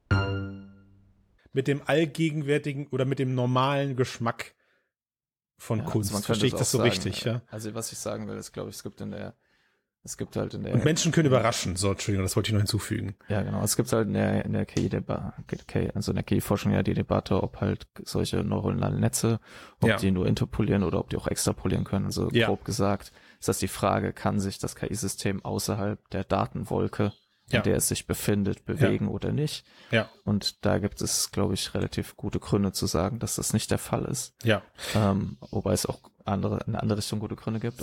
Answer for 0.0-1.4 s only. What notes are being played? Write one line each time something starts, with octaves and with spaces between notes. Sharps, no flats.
G2 F6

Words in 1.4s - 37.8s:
mit dem allgegenwärtigen oder mit dem normalen Geschmack von ja, Kunst. Also Verstehe ich das so sagen, richtig, ja? Also was ich sagen will, ist, glaube ich, es gibt in der es gibt halt in der und Menschen können überraschen. So, Entschuldigung, das wollte ich noch hinzufügen. Ja, genau. Es gibt halt in der in der KI-Debatte, also in der KI-Forschung ja die Debatte, ob halt solche neuronalen Netze, ob ja. die nur interpolieren oder ob die auch extrapolieren können. Also ja. grob gesagt ist das die Frage, kann sich das KI-System außerhalb der Datenwolke ja. in der es sich befindet, bewegen ja. oder nicht. Ja. Und da gibt es, glaube ich, relativ gute Gründe zu sagen, dass das nicht der Fall ist. Ja. Ähm, wobei es auch andere, in eine andere Richtung gute Gründe gibt.